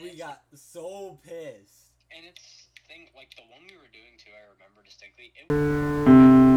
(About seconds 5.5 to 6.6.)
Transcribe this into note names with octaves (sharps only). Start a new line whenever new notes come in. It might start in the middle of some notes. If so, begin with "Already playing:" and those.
Already playing: D3
C3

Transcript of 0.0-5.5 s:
we got so pissed. And it's thing like the one we were doing too. I remember distinctly. It